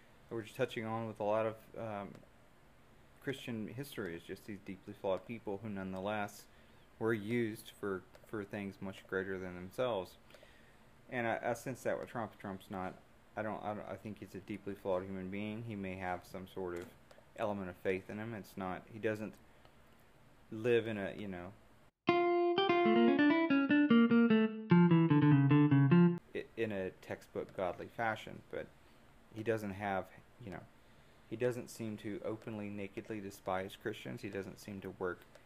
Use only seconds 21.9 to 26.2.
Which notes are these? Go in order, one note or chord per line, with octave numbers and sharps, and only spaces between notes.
F4
G4
F4
A3
A#3
C#4
D4
E4
C#4
D4
A#3
A#3
A3
F3
E3
D3
D3
C#3
D3
C#3
F3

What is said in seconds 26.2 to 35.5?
in a textbook godly fashion, but he doesn't have, you know, he doesn't seem to openly, nakedly despise Christians. He doesn't seem to work